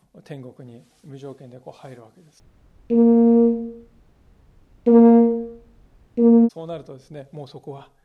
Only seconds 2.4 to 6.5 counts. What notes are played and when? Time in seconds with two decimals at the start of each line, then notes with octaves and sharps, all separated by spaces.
2.90 A#3
4.87 A#3
6.18 A#3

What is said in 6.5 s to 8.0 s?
そうなるとですね、もうそこは